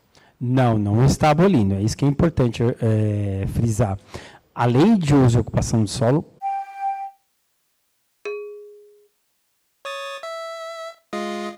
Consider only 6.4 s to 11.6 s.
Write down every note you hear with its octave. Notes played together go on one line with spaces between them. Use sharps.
G5
G#4
C#5 D#6 A6
E5
G#3 F4 D#5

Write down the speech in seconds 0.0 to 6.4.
Não, não está abolindo. É isso que é importante é, frisar. A lei de uso e ocupação do solo